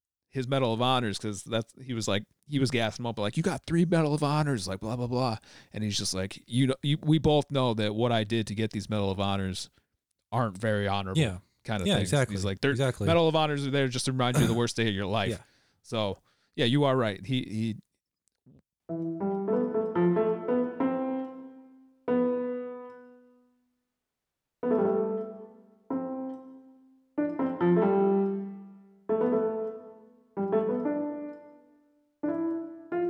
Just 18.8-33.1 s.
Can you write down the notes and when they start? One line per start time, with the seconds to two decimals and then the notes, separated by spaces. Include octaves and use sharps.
18.89 E3
19.20 G3
19.48 A3
19.53 B3
19.74 A3
19.95 F3
20.16 A3
20.48 B3
20.80 C4
22.08 B3
24.63 B3
24.71 A3
24.78 G3
24.85 A3
25.90 C4
27.18 D4
27.39 C4
27.61 F3
27.76 A3
27.82 G3
29.09 A3
29.21 B3
29.32 A3
30.37 G3
30.52 A3
30.69 B3
30.85 D4
32.23 D4
32.28 E4
32.92 F4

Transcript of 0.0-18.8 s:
his Medal of Honors because that's he was like he was gassing him up like you got three Medal of Honors like blah blah blah and he's just like you know you, we both know that what I did to get these Medal of Honors aren't very honorable Yeah. kind of Yeah, things. exactly. He's like they're Exactly. Medal of Honors are there just to remind you of the worst day of your life. Yeah. So yeah, you are right. He he